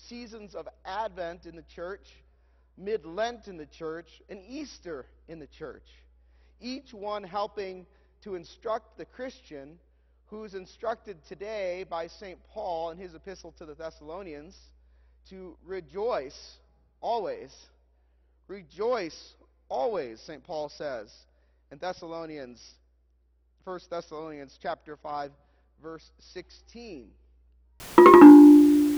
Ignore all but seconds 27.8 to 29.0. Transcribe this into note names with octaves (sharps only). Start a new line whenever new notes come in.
F4
G4
F4
D4